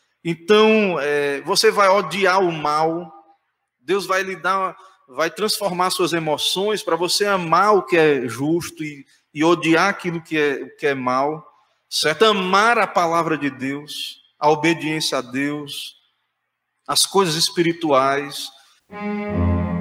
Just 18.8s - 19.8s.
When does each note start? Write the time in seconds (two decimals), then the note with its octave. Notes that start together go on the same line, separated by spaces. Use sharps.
18.92 G#3
19.32 F2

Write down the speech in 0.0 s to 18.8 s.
Então, é, você vai odiar o mal, Deus vai lhe dar, vai transformar suas emoções para você amar o que é justo e, e odiar aquilo que é, que é mal, certo? Amar a palavra de Deus, a obediência a Deus, as coisas espirituais,